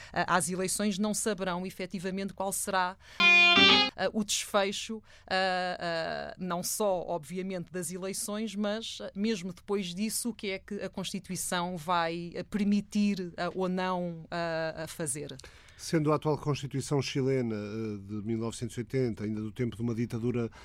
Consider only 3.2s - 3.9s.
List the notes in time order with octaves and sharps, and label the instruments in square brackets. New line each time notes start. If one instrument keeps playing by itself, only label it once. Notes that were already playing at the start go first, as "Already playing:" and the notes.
Already playing: [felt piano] G3 [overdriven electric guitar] F4
[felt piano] G3 [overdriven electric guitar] G4
[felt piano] C4 [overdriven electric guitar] G#4